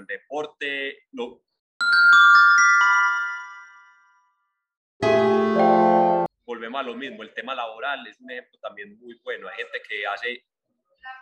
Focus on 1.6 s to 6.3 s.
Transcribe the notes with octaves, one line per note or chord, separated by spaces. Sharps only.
F6
G6
D6
A6
B6
B5
A3 F4 G4 G#4 E5
F3 D5 G5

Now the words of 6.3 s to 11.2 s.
volvemos a lo mismo. El tema laboral es un ejemplo también muy bueno. Hay gente que hace,